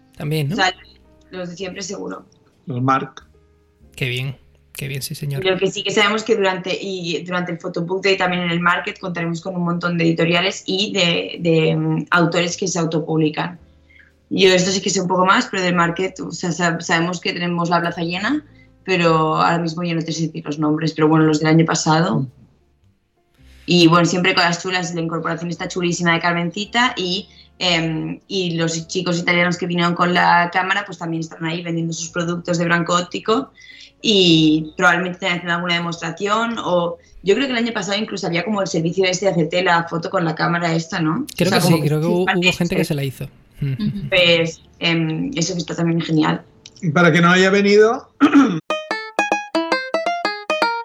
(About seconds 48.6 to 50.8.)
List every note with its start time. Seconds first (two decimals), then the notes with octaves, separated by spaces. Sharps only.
48.70 D#5
48.91 A4
49.19 G#5
49.32 G#5
49.55 E4
49.72 C5
49.94 E5
50.06 F5
50.25 G#4
50.50 D#5
50.62 A#4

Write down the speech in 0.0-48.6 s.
También, ¿no? O sea, los de siempre seguro. Los Mark. Qué bien. Qué bien, sí, señor. Lo que sí que sabemos que durante, y durante el Photobook Day también en el Market contaremos con un montón de editoriales y de, de um, autores que se autopublican. Yo esto sí que sé un poco más, pero del Market o sea, sabemos que tenemos la plaza llena, pero ahora mismo ya no te sé decir los nombres, pero bueno, los del año pasado. Y bueno, siempre con las chulas, la incorporación está chulísima de Carmencita y, em, y los chicos italianos que vinieron con la cámara pues también están ahí vendiendo sus productos de blanco óptico y probablemente estén haciendo alguna demostración o yo creo que el año pasado incluso había como el servicio este de hacerte la foto con la cámara esta, ¿no? Creo O sea, que sí, creo que hubo, gente que se la hizo. Pues em, eso está también genial. Y para quien no haya venido,